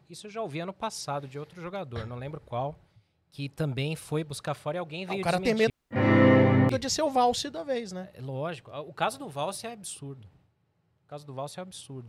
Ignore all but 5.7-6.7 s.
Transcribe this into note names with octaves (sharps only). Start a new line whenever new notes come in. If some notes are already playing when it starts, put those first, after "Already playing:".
G#2 C3 E3 C4 D4